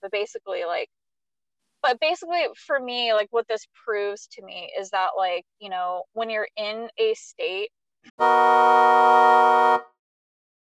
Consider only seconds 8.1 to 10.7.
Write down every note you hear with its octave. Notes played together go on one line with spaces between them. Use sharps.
B3 F#4 A#4 D#5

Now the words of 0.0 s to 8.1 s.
but basically like but basically for me like what this proves to me is that like you know when you're in a state